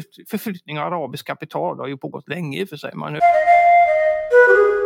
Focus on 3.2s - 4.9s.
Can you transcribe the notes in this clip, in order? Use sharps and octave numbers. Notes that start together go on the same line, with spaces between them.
F5
D#5
F5
D#5
B4
G4
G#4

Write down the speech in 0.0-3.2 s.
förflyttning av arabiskt kapital, det har ju pågått länge i och för sig, man har